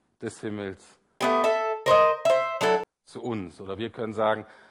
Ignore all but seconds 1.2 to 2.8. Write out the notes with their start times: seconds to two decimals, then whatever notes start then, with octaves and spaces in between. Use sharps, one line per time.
1.21 A3 B3 G4
1.44 A4 E5
1.86 A#4 C5 C#5 D#5
2.25 C5 E5
2.61 F#3 D4 E4 A4